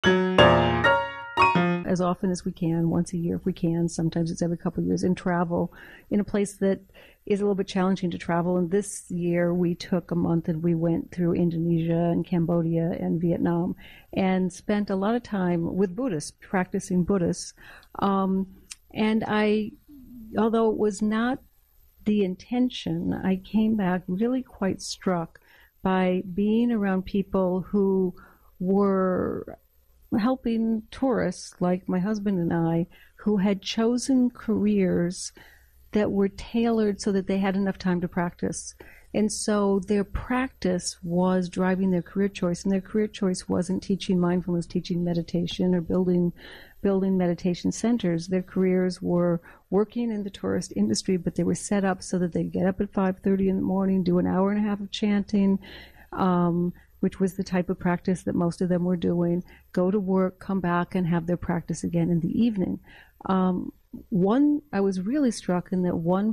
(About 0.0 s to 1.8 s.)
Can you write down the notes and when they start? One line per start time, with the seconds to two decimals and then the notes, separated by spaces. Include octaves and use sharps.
0.04 F#3 G#6 F#7
0.38 E2 A#2 C5 D5 G#6 F7
0.84 C#5 A#5 F6 A#6
1.37 A#5 C#6 D#7
1.55 F3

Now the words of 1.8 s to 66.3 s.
as often as we can, once a year if we can. Sometimes it's every couple of years, and travel in a place that is a little bit challenging to travel. And this year we took a month and we went through Indonesia and Cambodia and Vietnam, and spent a lot of time with Buddhists, practicing Buddhists. Um, and I, although it was not the intention, I came back really quite struck by being around people who were helping tourists like my husband and I who had chosen careers that were tailored so that they had enough time to practice. And so their practice was driving their career choice, and their career choice wasn't teaching mindfulness, teaching meditation, or building building meditation centers. Their careers were working in the tourist industry, but they were set up so that they'd get up at 5.30 in the morning, do an hour and a half of chanting, um, which was the type of practice that most of them were doing, go to work, come back, and have their practice again in the evening. Um, one, I was really struck in that one